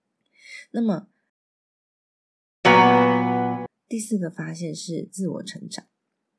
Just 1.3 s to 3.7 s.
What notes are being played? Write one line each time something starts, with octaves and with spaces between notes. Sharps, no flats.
A#2 F#3 B3 B4